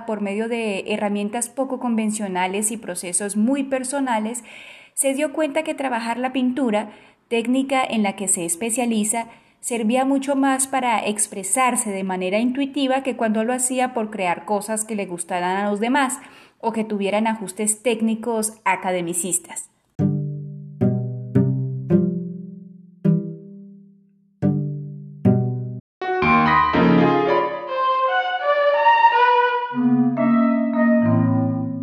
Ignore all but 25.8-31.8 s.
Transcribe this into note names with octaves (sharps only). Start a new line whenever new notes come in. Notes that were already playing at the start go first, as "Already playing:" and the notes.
F#4
D#2 C6 D7
B5 C6 D#6 A#6 B6
C#3 F3 A#3 C#4 D#4 A4
F4 G#4
F4 C#5 D5 B5
C5
F#5
D5
A#5
B4
C#3 A#3 B3
A#3 C#4 D4 D#5 E5
A#3 D#5
A2 E3 C4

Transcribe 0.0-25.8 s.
por medio de herramientas poco convencionales y procesos muy personales, se dio cuenta que trabajar la pintura, técnica en la que se especializa, servía mucho más para expresarse de manera intuitiva que cuando lo hacía por crear cosas que le gustaran a los demás o que tuvieran ajustes técnicos academicistas.